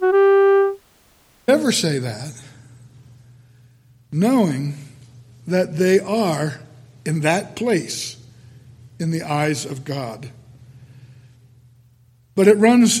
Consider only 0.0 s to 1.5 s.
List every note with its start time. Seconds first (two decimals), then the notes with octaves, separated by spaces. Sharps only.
0.02 F#4
0.12 G4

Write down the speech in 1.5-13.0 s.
ever say that? Knowing that they are in that place in the eyes of God. But it runs